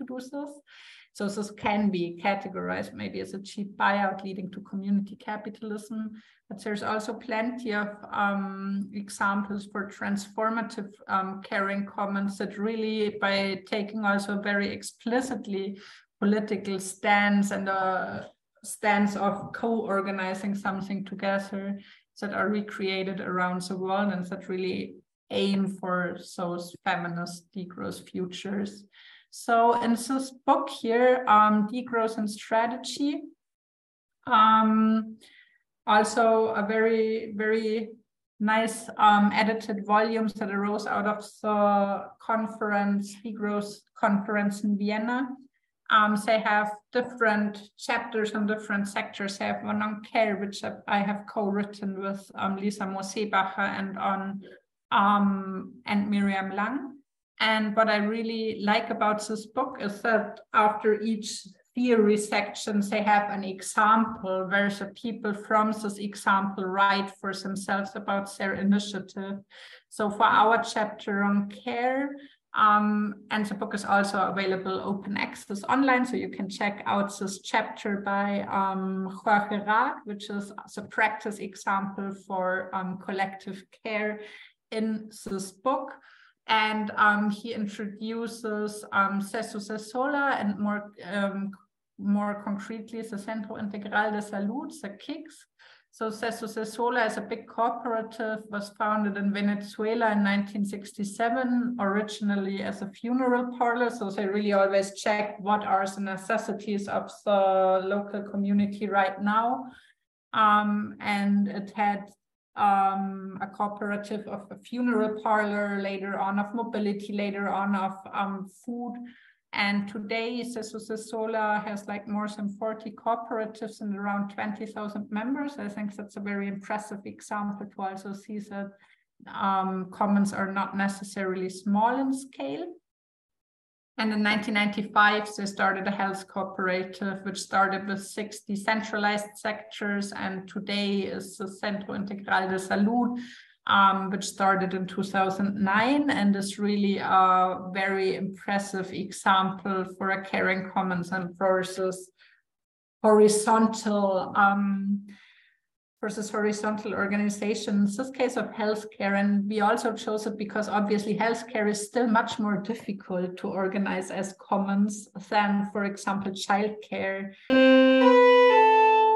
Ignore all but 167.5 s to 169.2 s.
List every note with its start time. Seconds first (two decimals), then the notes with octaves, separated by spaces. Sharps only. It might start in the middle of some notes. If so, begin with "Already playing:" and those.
Already playing: C4
168.01 B4
168.50 A4